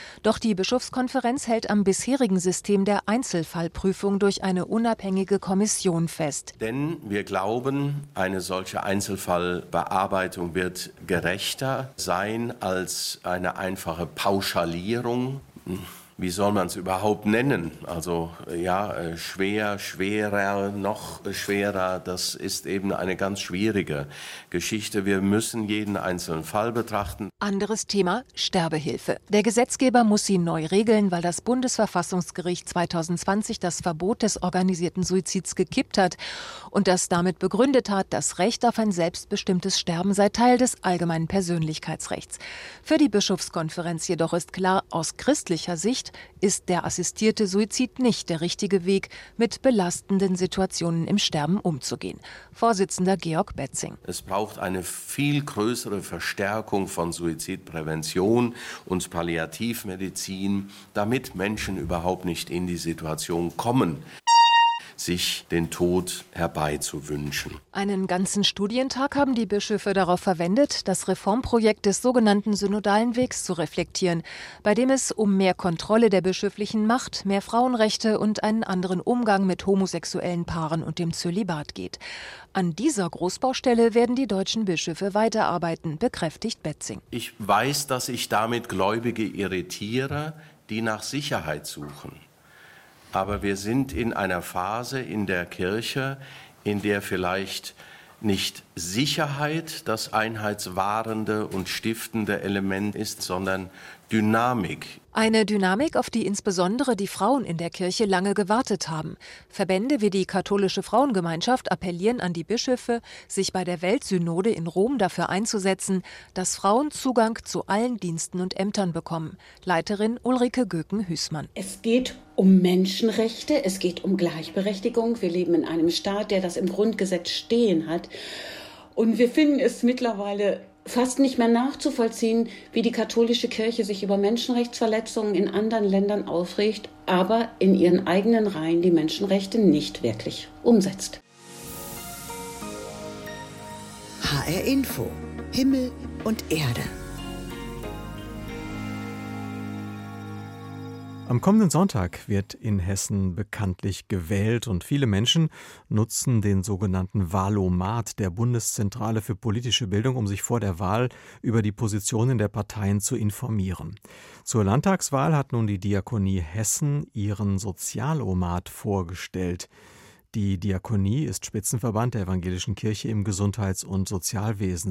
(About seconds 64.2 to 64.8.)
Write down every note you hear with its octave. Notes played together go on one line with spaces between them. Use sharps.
A#5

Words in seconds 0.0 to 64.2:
Doch die Bischofskonferenz hält am bisherigen System der Einzelfallprüfung durch eine unabhängige Kommission fest. Denn wir glauben, eine solche Einzelfallbearbeitung wird gerechter sein als eine einfache Pauschalierung wie soll man es überhaupt nennen? Also ja, äh, schwer, schwerer, noch schwerer, das ist eben eine ganz schwierige Geschichte. Wir müssen jeden einzelnen Fall betrachten. Anderes Thema, Sterbehilfe. Der Gesetzgeber muss sie neu regeln, weil das Bundesverfassungsgericht 2020 das Verbot des organisierten Suizids gekippt hat und das damit begründet hat, das Recht auf ein selbstbestimmtes Sterben sei Teil des allgemeinen Persönlichkeitsrechts. Für die Bischofskonferenz jedoch ist klar, aus christlicher Sicht ist der assistierte Suizid nicht der richtige Weg, mit belastenden Situationen im Sterben umzugehen. Vorsitzender Georg Betzing. Es braucht eine viel größere Verstärkung von Suizidprävention und Palliativmedizin, damit Menschen überhaupt nicht in die Situation kommen,